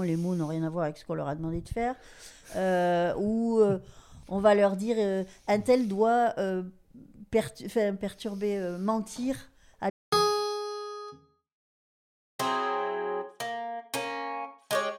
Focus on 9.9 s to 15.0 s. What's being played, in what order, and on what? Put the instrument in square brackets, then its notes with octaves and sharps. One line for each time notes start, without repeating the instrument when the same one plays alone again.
[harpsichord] G#4
[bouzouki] F#3 C4 E4 G#4
A#3
A#3 C#4
G#3 G4 C#5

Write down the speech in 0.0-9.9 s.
les mots n'ont rien à voir avec ce qu'on leur a demandé de faire. Euh, ou euh, on va leur dire euh, un tel doit euh, perturber, euh, mentir à